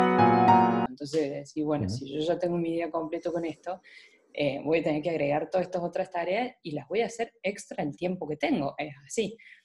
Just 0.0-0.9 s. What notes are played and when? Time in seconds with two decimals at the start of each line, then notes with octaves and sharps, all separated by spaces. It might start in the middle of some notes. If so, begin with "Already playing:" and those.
Already playing: F#3 B3 F#5
0.18 A#2 G#5
0.48 A#2 A#5